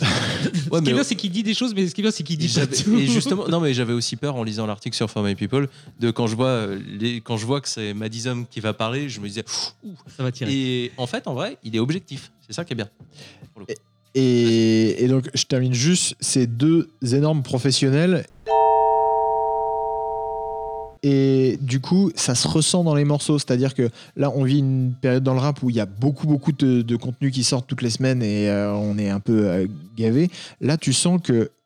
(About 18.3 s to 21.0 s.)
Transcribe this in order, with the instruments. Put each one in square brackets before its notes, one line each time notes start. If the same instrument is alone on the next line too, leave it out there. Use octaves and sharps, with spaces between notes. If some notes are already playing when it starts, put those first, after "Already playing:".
[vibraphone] A4 E5 G5 A#5